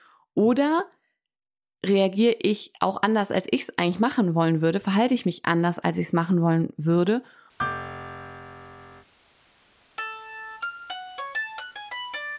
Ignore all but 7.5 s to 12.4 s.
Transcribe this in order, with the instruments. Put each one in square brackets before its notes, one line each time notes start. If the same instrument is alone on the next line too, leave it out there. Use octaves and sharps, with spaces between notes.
[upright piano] F1 D6 G6
[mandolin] A4
F6
F#5
C#5
A5
F#6
G#5
B5
D5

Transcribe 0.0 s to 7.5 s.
Oder reagiere ich auch anders, als ich es eigentlich machen wollen würde, verhalte ich mich anders, als ich es machen wollen würde